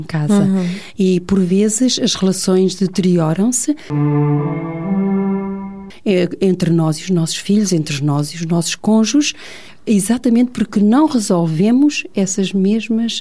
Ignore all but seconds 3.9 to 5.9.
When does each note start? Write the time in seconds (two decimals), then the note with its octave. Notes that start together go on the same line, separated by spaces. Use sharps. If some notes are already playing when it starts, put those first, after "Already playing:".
Already playing: D3
4.38 E3
4.83 G3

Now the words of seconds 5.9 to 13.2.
eh, entre nós e os nossos filhos, entre nós e os nossos cônjuges, Exatamente porque não resolvemos essas mesmas